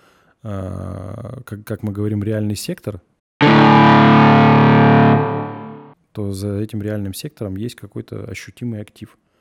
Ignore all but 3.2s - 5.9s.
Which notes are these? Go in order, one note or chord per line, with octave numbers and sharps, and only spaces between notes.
A2 D3